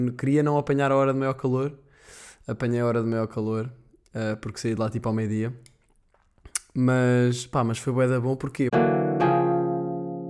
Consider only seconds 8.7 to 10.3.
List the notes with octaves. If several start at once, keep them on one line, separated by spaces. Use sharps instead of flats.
D3 E3 F#3 A#3
C#3 F3 G#4 G5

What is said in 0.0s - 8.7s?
queria não apanhar a hora de maior calor, apanhei a hora de maior calor, uh, porque saí de lá tipo ao meio-dia, mas, pá, mas foi bué da bom, porquê?